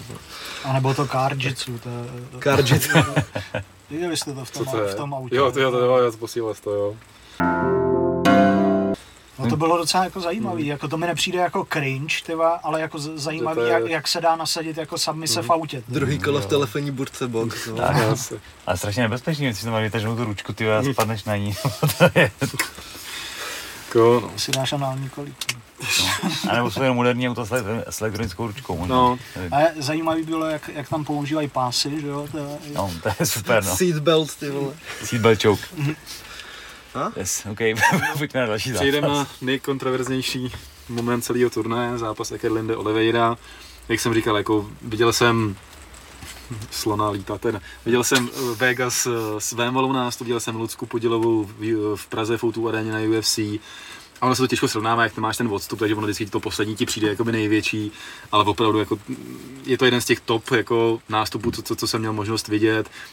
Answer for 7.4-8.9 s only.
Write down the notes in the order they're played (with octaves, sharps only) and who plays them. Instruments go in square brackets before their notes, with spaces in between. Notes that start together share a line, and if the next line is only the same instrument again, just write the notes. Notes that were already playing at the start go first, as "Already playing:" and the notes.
Already playing: [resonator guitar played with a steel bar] F2 [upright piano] C4 E4
[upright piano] C3
F3
[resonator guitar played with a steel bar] G2 [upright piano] C4
[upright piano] E4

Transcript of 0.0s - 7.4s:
No. A nebo to jitsu, to, to, jitsu. Viděli jste to v tom, to v tom autě. Jo, to, jo, to, jo, to posílal to, jo.